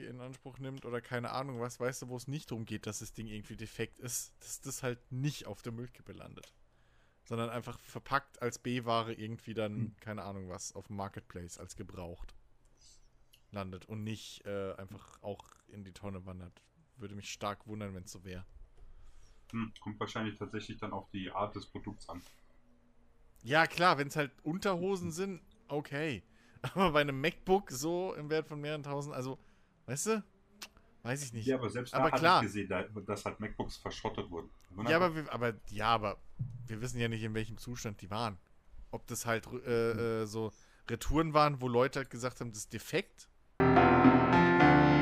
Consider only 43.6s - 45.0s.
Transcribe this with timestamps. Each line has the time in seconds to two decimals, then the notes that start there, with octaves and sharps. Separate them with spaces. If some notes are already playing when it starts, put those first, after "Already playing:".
Already playing: E1 C3 G4
43.76 E2 F4
44.04 C3
44.33 F3
44.60 D2